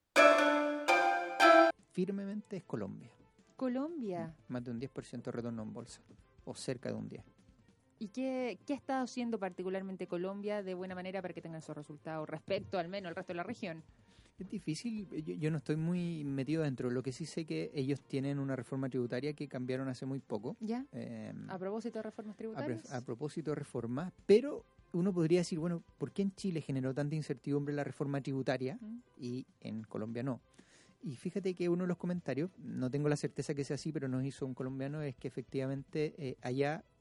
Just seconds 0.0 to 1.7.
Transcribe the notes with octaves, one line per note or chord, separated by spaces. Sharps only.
D4 C#5 D5 E5
D4
F3 F5 G5
E4 F4 F5 G5